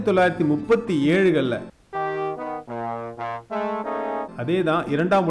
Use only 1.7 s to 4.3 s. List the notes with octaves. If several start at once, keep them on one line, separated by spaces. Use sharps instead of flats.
D#3 G4
D#3 B3
A#2
A#2
G#3 A3
A3 A#3 C#4 D#4 G#4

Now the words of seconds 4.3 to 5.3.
அதே தான் இரண்டாம்